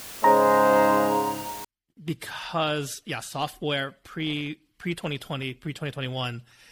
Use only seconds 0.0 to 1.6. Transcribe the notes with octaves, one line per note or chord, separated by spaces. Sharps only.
G#2 C#3 G#3 C5 A#5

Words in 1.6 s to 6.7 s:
because yeah, software pre pre twenty twenty pre twenty twenty one